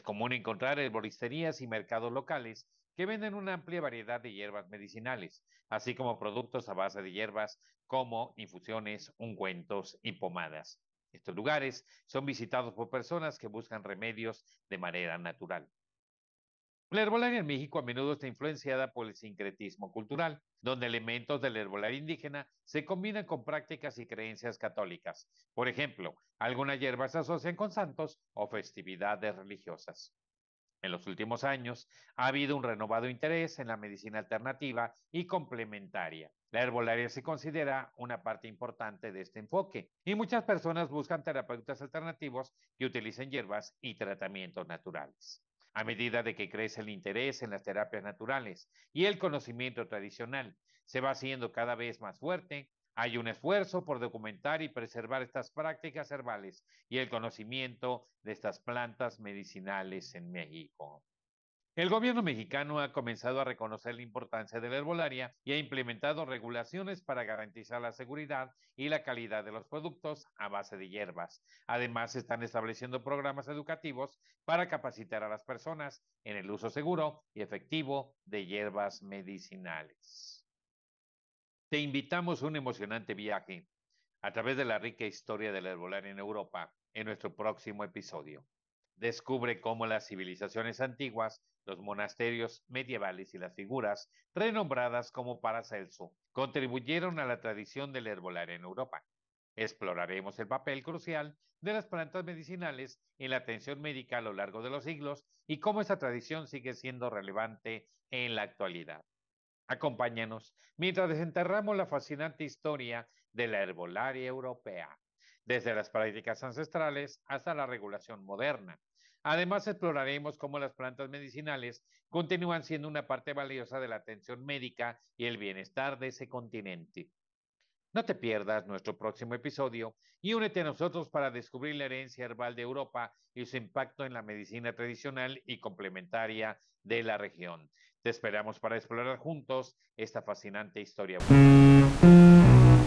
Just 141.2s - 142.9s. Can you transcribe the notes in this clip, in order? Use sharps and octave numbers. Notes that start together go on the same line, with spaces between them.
C#3
F3
B1